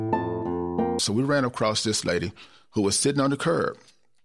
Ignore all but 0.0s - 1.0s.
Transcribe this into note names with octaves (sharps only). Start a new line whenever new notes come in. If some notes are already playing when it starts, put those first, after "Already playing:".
Already playing: A2
F2 A5
F2
A#3 G5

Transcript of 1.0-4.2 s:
So we ran across this lady who was sitting on the curb.